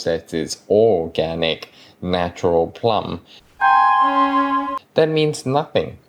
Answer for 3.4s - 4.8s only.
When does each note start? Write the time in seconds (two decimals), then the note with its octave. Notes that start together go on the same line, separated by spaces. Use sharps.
3.61 G5 G#5 A#5 C6 G6
4.02 C#4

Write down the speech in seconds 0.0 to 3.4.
says it's organic, natural plum,